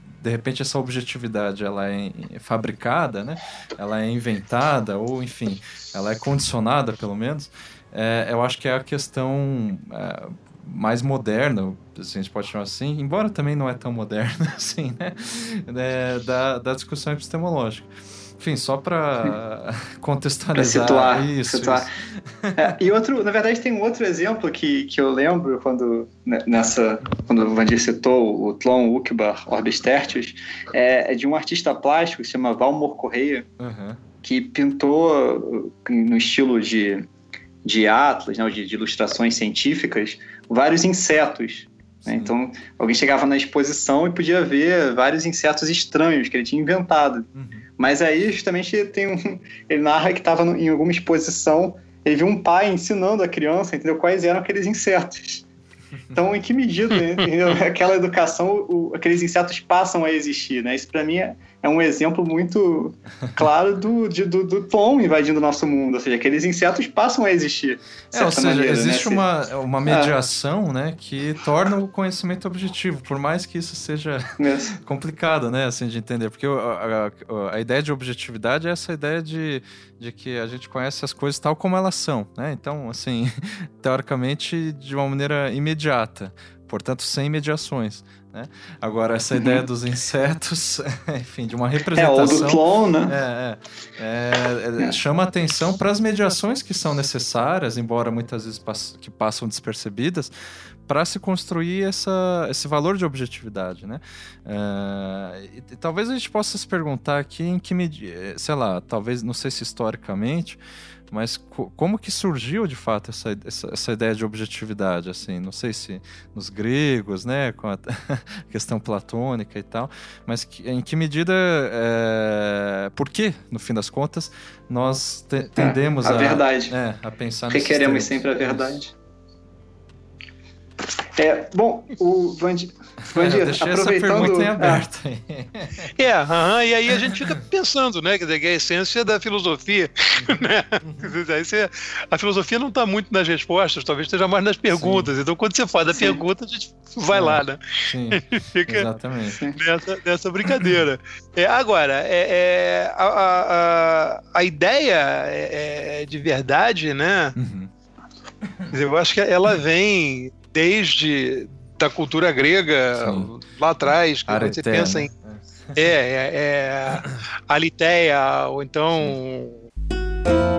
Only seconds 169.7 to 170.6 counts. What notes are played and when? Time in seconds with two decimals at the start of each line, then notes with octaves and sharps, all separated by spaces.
169.77 G#1
169.91 F#4
170.25 E2 F3 A#3 E4
170.42 F2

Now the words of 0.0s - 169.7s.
de repente essa objetividade ela é fabricada, né? Ela é inventada ou enfim, ela é condicionada pelo menos. É, eu acho que é a questão é, mais moderna, se a gente pode chamar assim, embora também não é tão moderna assim, né? É, da, da discussão epistemológica. Enfim, só para contextualizar pra situar, isso. Situar. isso. É, e outro, na verdade, tem um outro exemplo que, que eu lembro quando né, nessa quando o Vandir citou o Tlon Ukbar Orbis Tertius, é, é, de um artista plástico que se chama Valmor Correia, uhum. que pintou no estilo de de atlas, né, de, de ilustrações científicas, vários insetos né? Então, alguém chegava na exposição e podia ver vários insetos estranhos que ele tinha inventado. Uhum. Mas aí, justamente, tem um, ele narra que estava em alguma exposição, ele viu um pai ensinando a criança, entendeu? Quais eram aqueles insetos. Então, em que medida entendeu? aquela educação, o, aqueles insetos passam a existir, né? Isso para mim é, é um exemplo muito claro do, de, do, do Tom invadindo o nosso mundo. Ou seja, aqueles insetos passam a existir. É, ou seja, maneira, né? existe né? uma, uma mediação é. né, que torna o conhecimento objetivo, por mais que isso seja complicado né, assim, de entender. Porque a, a, a, ideia de objetividade é essa ideia de, de que a gente conhece as coisas tal como elas são. Né? Então, assim, teoricamente, de uma maneira imediata portanto sem mediações. Né? Agora, essa uhum. ideia dos insetos, enfim, de uma representação. É, ou do clone, né? É, é, é, chama atenção para as mediações que são necessárias, embora muitas vezes pass que passam despercebidas, para se construir essa, esse valor de objetividade, né? Uh, e, e, talvez a gente possa se perguntar aqui em que medida, sei lá, talvez, não sei se historicamente, mas co como que surgiu de fato essa, essa, essa, ideia de objetividade, assim, não sei se nos gregos, né, com a questão platônica e tal, mas que, em que medida, é, por que, no fim das contas, nós te tendemos é, a, a, verdade. É, a pensar Porque queremos sempre a verdade. É, bom, o Vandir, Vandir é, aproveitando... Essa aberta é, é uh -huh, e aí a gente fica pensando, né, quer dizer, que é a essência da filosofia, né? a filosofia não está muito nas respostas, talvez esteja mais nas perguntas, Sim. então quando você faz a Sim. pergunta, a gente vai Sim. lá, né? Sim, fica exatamente. Nessa, nessa brincadeira. É, agora, é, é a, a, a, ideia é, é, de verdade, né, uhum Eu acho que ela vem desde da cultura grega Sim. lá atrás, que você pensa em é, é, é Alitéia, ou então